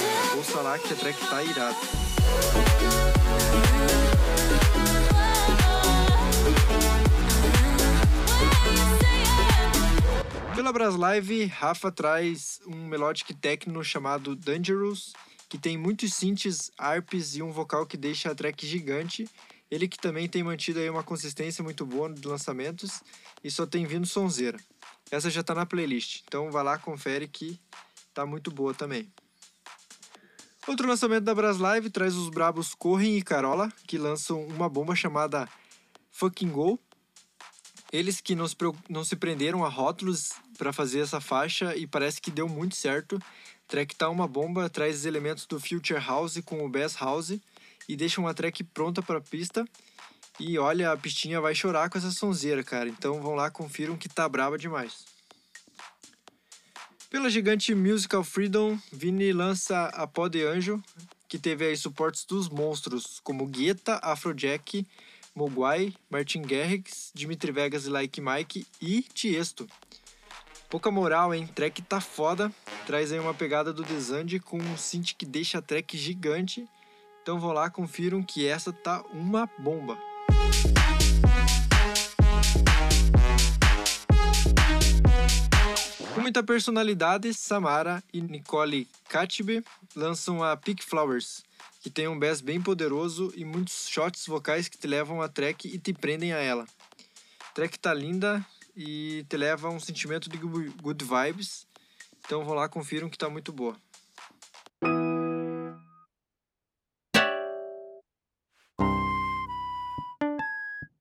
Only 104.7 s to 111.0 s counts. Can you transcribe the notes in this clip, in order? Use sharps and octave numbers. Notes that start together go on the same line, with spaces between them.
E3 B3 E4 D#6 D#7
G4 C#5 D5 E5 F#5
C2 G2 A#5 C6
B5
D4
A5 G#6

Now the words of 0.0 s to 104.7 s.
Ouça lá que a track tá irada. Pela Braslive, Rafa traz um melodic techno chamado Dangerous, que tem muitos synths, arps e um vocal que deixa a track gigante. Ele que também tem mantido aí uma consistência muito boa de lançamentos e só tem vindo sonzeira. Essa já tá na playlist, então vai lá, confere que tá muito boa também. Outro lançamento da Braslive traz os brabos Corrin e Carola, que lançam uma bomba chamada Fucking Go. Eles que não se, não se prenderam a rótulos para fazer essa faixa e parece que deu muito certo. Track tá uma bomba, traz os elementos do Future House com o Bass House e deixa uma track pronta para pista. E olha, a pistinha vai chorar com essa sonzeira, cara. Então vão lá, confiram que tá braba demais. Pela gigante Musical Freedom, Vini lança a Pó de Anjo, que teve aí suportes dos monstros como Guetta, Afrojack, Mogwai, Martin Garrix, Dimitri Vegas e Like Mike e Tiesto. Pouca moral, hein? Track tá foda. Traz aí uma pegada do Desande com um synth que deixa a track gigante. Então vão lá, confiram que essa tá uma bomba. Com muita personalidade, Samara e Nicole Katibe lançam a Pink Flowers, que tem um bass bem poderoso e muitos shots vocais que te levam a track e te prendem a ela. A track tá linda e te leva a um sentimento de good vibes, então vão lá, confiram que tá muito boa.